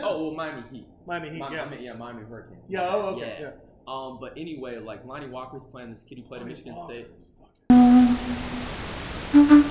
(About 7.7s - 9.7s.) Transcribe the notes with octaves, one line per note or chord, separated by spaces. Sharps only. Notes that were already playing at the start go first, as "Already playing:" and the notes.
Already playing: B3
D4
D4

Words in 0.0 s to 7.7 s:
Oh well, Miami Heat. Miami Heat. Yeah. Yeah, Miami Hurricanes. yeah. Oh, okay. Yeah. Um, but anyway, like Lonnie Walker's playing this kid who played at Michigan Walker State. fucking-